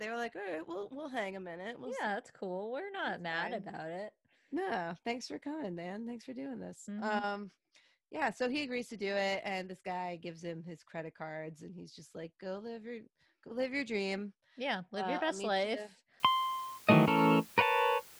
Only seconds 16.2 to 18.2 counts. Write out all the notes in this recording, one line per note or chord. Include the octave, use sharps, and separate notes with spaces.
C6
D#3 E3 F#3 A3 D#5
E3 A3 C#4 A4 A#4
A#4 B4 C#5 F#5 A5